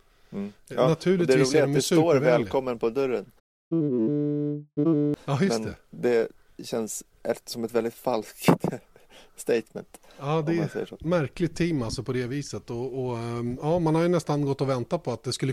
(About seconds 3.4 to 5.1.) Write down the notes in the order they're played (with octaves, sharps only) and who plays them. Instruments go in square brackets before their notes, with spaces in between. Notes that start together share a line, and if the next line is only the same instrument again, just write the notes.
[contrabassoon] E3
D3
B2
A2
D3
D3
E3
D3